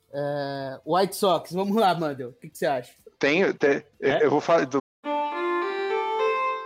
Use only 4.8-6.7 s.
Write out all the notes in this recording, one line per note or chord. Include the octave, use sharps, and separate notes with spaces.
D4
F4
G4
A4
C5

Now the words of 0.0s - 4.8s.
É, White Sox, vamos lá, Mandel. O que, que você acha? Tenho, te, é? eu, vou,